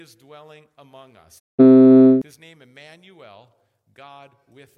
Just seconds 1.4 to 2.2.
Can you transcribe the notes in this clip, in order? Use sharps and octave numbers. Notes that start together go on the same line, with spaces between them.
C3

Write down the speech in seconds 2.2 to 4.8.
His name Emmanuel, God with